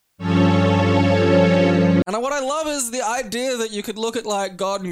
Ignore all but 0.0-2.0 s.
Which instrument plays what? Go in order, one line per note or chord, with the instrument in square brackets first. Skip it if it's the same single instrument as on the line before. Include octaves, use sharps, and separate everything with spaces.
[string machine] G2 F3 C#4 A4 C#5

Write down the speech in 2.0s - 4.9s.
And what I love is the idea that you could look at like God and